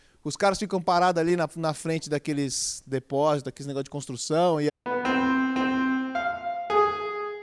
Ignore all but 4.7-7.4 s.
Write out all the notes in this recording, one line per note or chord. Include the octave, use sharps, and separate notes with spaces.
B3
C4
C4
F5
G#4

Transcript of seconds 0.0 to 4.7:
Os caras ficam parados ali na, na frente daqueles depósitos, daqueles negócios de construção, e